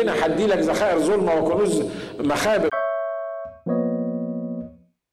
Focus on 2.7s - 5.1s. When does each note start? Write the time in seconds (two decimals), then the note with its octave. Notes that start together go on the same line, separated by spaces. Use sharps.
2.72 C#5 E5 C#6 G6
3.66 F3 A#3 B3 B4 C#5 D#5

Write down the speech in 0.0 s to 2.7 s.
لنا هدي لك ذخائر ظلمة وكنوز مخابئ